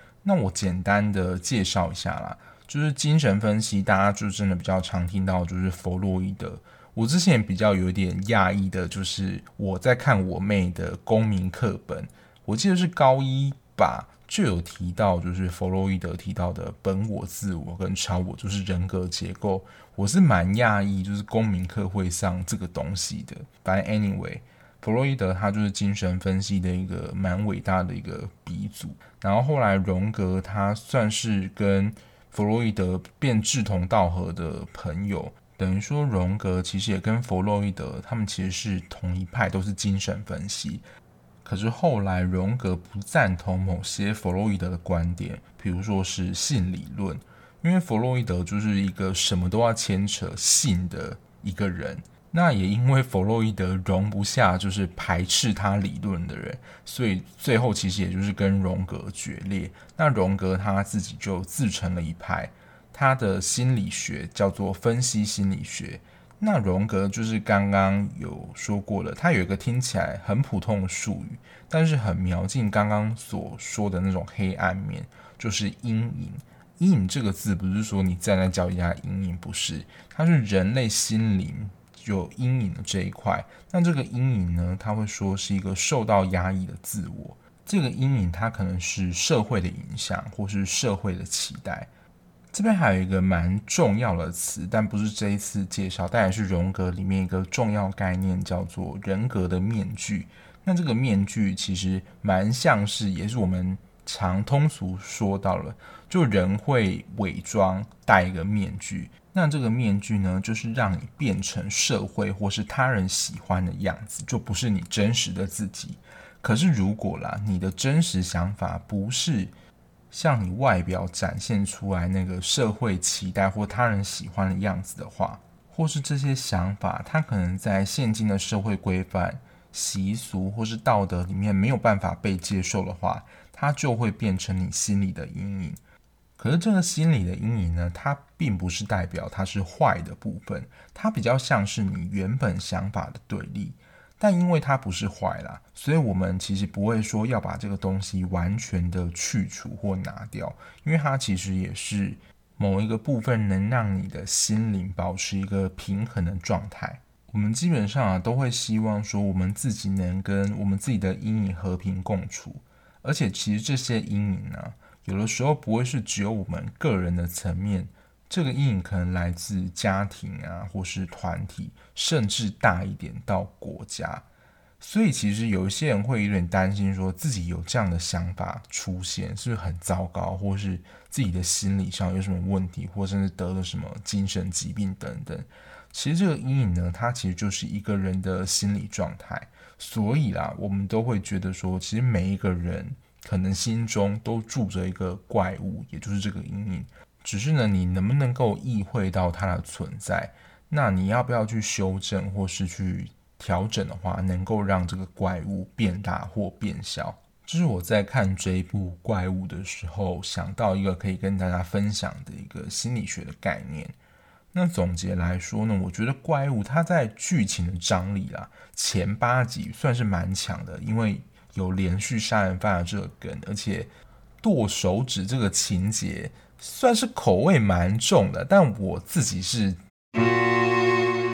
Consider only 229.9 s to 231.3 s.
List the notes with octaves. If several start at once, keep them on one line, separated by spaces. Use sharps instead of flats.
A#2 F#4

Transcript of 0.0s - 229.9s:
那我简单的介绍一下啦，就是精神分析，大家就真的比较常听到，就是弗洛伊德。我之前比较有点讶异的，就是我在看我妹的公民课本，我记得是高一吧。就有提到，就是弗洛伊德提到的本我、自我跟超我，就是人格结构。我是蛮讶异，就是公民课会上这个东西的。反正 anyway，弗洛伊德他就是精神分析的一个蛮伟大的一个鼻祖。然后后来荣格他算是跟弗洛伊德变志同道合的朋友，等于说荣格其实也跟弗洛伊德他们其实是同一派，都是精神分析。可是后来，荣格不赞同某些弗洛伊德的观点，比如说是性理论，因为弗洛伊德就是一个什么都要牵扯性的一个人。那也因为弗洛伊德容不下就是排斥他理论的人，所以最后其实也就是跟荣格决裂。那荣格他自己就自成了一派，他的心理学叫做分析心理学。那荣格就是刚刚有说过了，他有一个听起来很普通的术语，但是很描尽刚刚所说的那种黑暗面，就是阴影。阴影这个字不是说你站在脚底下阴影，不是，它是人类心灵有阴影的这一块。那这个阴影呢，他会说是一个受到压抑的自我。这个阴影它可能是社会的影响，或是社会的期待。这边还有一个蛮重要的词，但不是这一次介绍，但也是荣格里面一个重要概念，叫做人格的面具。那这个面具其实蛮像是，也是我们常通俗说到了，就人会伪装戴一个面具。那这个面具呢，就是让你变成社会或是他人喜欢的样子，就不是你真实的自己。可是如果啦，你的真实想法不是。像你外表展现出来那个社会期待或他人喜欢的样子的话，或是这些想法，它可能在现今的社会规范、习俗或是道德里面没有办法被接受的话，它就会变成你心里的阴影。可是这个心理的阴影呢，它并不是代表它是坏的部分，它比较像是你原本想法的对立。但因为它不是坏啦，所以我们其实不会说要把这个东西完全的去除或拿掉，因为它其实也是某一个部分能让你的心灵保持一个平衡的状态。我们基本上啊都会希望说我们自己能跟我们自己的阴影和平共处，而且其实这些阴影呢，有的时候不会是只有我们个人的层面。这个阴影可能来自家庭啊，或是团体，甚至大一点到国家。所以其实有一些人会有点担心，说自己有这样的想法出现，是不是很糟糕，或是自己的心理上有什么问题，或甚至得了什么精神疾病等等。其实这个阴影呢，它其实就是一个人的心理状态。所以啦，我们都会觉得说，其实每一个人可能心中都住着一个怪物，也就是这个阴影。只是呢，你能不能够意会到它的存在？那你要不要去修正或是去调整的话，能够让这个怪物变大或变小？这是我在看这一部怪物的时候想到一个可以跟大家分享的一个心理学的概念。那总结来说呢，我觉得怪物它在剧情的张力啦，前八集算是蛮强的，因为有连续杀人犯的这个梗，而且剁手指这个情节算是口味蛮重的，但我自己是